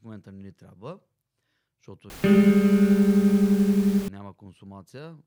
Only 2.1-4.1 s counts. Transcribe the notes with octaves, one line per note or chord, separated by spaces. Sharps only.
G3 G#3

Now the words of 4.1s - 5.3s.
няма консумация.